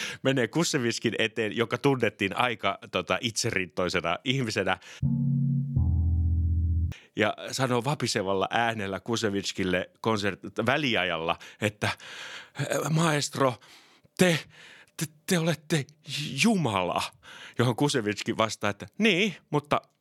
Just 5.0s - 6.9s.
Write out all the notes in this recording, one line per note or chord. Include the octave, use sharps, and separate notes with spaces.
C#3 F3 A#3 B3
E2 G2 B2